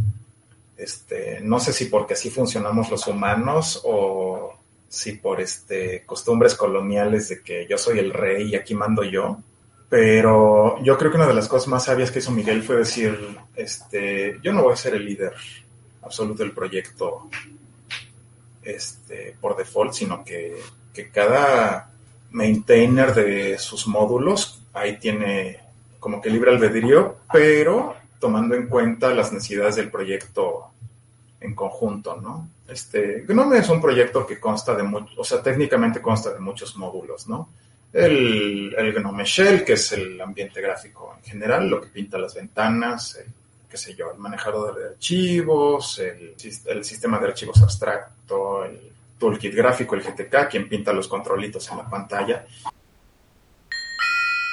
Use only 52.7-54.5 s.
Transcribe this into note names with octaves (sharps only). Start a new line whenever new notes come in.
A#6
E6 F6 A#6 B6 D#7